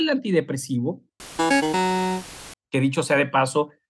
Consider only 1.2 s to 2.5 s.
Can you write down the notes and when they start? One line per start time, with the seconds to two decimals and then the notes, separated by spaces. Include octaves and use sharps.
1.39 E3
1.50 C#4
1.62 D#3
1.74 F#3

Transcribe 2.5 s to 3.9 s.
que dicho sea de paso,